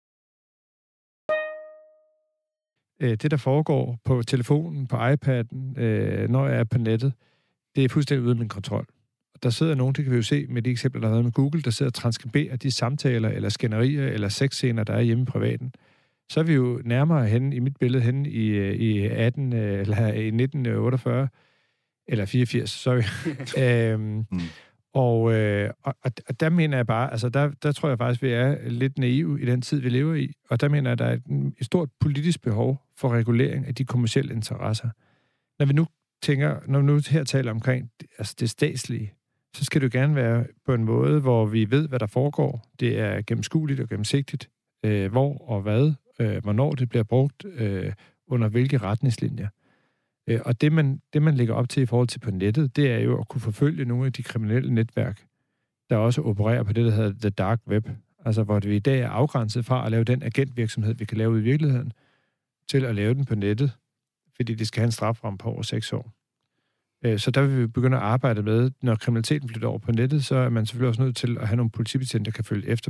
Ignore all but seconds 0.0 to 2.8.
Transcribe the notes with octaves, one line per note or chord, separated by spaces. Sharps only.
D#5